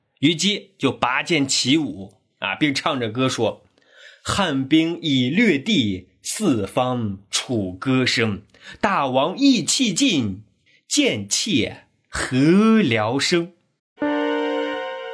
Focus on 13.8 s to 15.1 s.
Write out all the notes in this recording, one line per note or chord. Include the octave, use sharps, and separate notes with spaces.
D4 A#4 C5 F#5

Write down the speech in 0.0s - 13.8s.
虞姬就拔剑起舞啊，并唱着歌说：“汉兵已掠地，四方楚歌声。大王意气尽，贱妾何聊生？”